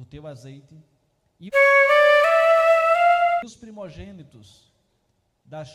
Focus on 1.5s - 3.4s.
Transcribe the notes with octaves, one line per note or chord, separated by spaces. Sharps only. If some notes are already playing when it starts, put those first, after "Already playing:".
C#5
D5
E5
F5